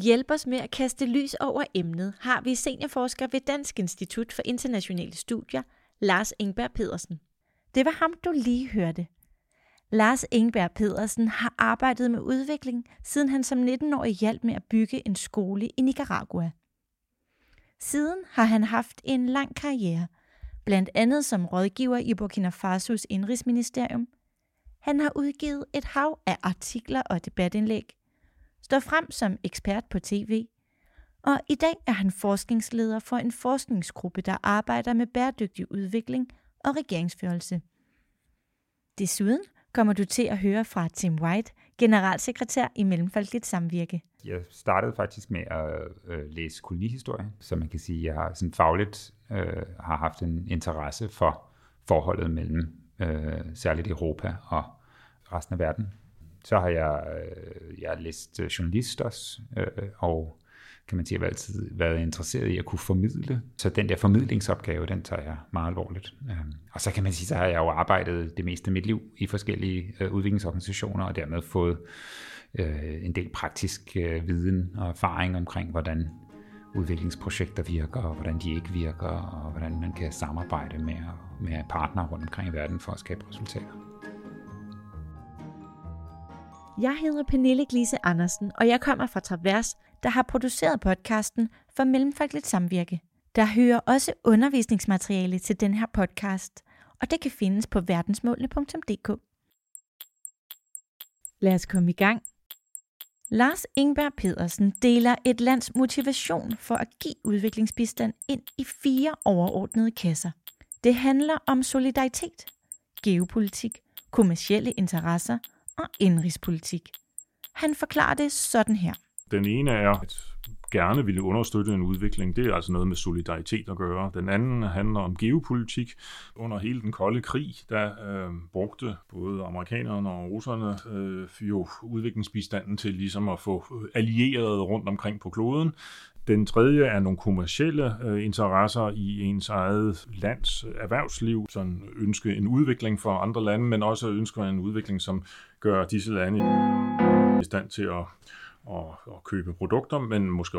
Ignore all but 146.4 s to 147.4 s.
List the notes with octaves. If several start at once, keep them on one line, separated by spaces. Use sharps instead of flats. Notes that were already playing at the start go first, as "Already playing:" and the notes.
Already playing: G#2 F3 B3 G#5
G#2 F3 B3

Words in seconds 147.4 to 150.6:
i stand til at og, at købe produkter, men måske